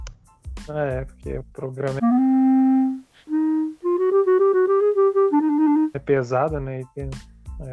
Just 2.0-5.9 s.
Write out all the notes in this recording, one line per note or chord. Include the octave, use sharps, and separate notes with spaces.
A#3
B3
C4
D#4
F4
F#4
G4
F#4
G4
F#4
G4
G#4
G4
G4
D4
D#4
D4
D#4
D4
D#4